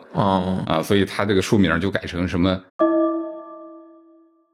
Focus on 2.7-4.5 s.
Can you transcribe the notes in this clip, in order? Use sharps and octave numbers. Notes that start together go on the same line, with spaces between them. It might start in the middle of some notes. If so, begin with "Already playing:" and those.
E4 D#5 E5 D6